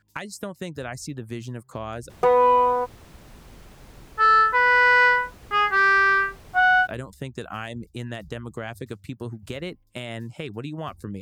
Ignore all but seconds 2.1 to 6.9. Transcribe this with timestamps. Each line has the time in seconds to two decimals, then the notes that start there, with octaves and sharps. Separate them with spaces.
2.23 B3
4.19 A4
4.54 B4
5.52 G#4
5.72 G4
6.56 F#5